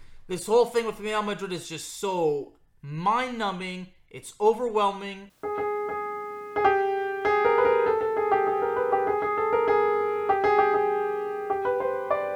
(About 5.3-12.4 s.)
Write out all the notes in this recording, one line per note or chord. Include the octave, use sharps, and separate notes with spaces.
G#4
G#4
G#4
G#4
G4
G#4
A#4
B4
A#4
A4
A4
G#4
G4
G#4
A#4
B4
G4
G#4
G#4
A4
A#4
G#4
G4
G#4
G4
G#4
G4
B4
C5
D5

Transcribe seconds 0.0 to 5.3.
this whole thing with Real Madrid is just so mind numbing. It's overwhelming.